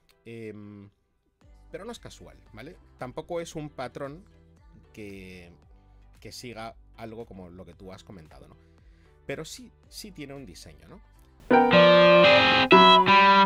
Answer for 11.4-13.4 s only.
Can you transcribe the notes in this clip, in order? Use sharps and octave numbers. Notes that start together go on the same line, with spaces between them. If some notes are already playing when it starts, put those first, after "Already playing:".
B3 A#4 G5
F3 D5
C4 G#4
F#3 E5 B5
G3 B5